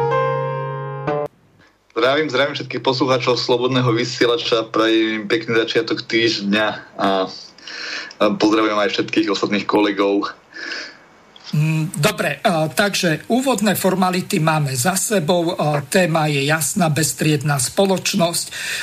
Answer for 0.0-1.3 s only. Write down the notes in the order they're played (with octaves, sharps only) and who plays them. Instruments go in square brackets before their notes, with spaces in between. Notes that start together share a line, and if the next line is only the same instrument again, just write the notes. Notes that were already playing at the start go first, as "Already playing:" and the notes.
Already playing: [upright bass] C#3 [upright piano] G#4 A#4
[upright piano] C5
[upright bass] D3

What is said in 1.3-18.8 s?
Zdravím, zdravím všetkých poslucháčov Slobodného vysielača, prajem pekný začiatok týždňa a pozdravujem aj všetkých ostatných kolegov dobre, takže úvodné formality máme za sebou. Téma je jasná, bestriedná spoločnosť.